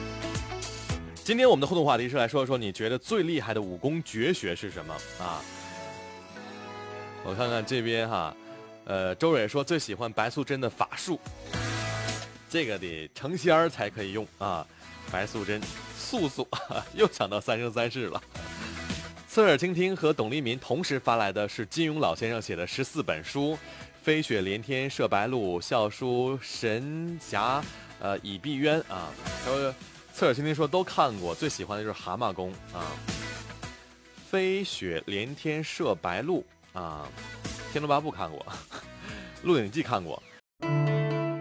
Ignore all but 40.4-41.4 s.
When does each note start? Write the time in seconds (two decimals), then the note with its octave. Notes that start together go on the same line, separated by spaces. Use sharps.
40.62 D3 E4
40.87 A3
41.10 E4